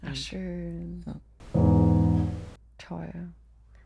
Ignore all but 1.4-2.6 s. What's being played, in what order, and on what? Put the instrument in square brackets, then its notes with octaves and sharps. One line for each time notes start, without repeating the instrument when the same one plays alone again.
[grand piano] E2 G#2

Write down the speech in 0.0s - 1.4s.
Ach, schön. Ja.